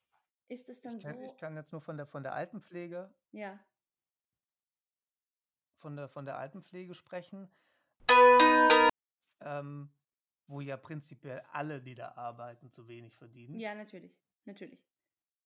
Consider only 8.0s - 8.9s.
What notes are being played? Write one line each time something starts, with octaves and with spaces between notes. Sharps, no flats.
B3 B4
D#4
B3 A#4